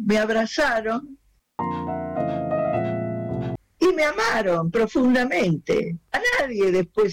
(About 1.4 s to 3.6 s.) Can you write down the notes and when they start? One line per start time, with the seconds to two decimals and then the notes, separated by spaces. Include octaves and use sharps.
1.59 F2 D3 F3 A#3 A#5 C6
1.87 E5 F#5
2.15 F2 C#3 E3 A3 C4 D#5 F5
2.51 D#5
2.58 E5
2.65 F5
2.72 A#2 F3 G#3 C4 E5 F#5
3.29 C2 A#2 F3 A3